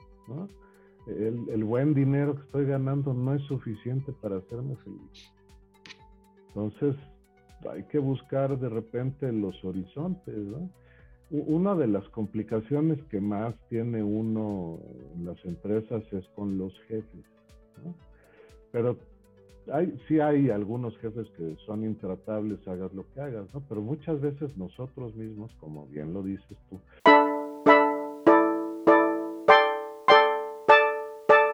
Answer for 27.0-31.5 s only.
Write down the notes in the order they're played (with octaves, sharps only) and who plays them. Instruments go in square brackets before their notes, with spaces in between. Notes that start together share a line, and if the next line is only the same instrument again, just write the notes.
[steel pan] D4 A4 E5 B5
D4 A4 E5 B5
E4 A4 D5
E4 A4 D5
A4 D5 G5 C6
A4 D5 G5 C6
A4 D5 A5
A4 D5 A5